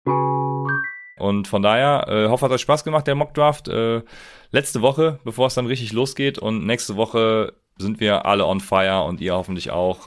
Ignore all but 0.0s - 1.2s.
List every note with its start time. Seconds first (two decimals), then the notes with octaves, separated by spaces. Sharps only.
0.07 C#3 F#4 B4 G#5
0.65 C#6 D6 G6
0.84 B6